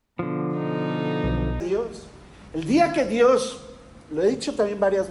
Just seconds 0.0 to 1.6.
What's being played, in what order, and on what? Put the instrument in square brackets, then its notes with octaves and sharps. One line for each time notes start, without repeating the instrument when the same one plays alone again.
[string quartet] B2 [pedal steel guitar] D3 F3
[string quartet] B2 D#4 A4
[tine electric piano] B1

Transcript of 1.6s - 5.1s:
Dios. El día que Dios, lo he dicho también varias